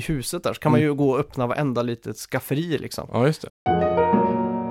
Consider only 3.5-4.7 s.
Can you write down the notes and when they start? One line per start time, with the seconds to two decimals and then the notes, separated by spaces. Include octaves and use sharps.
3.66 F2 F3 G#3 F#5
3.81 D#5
3.97 A#4
4.13 A#2 F#3 A#3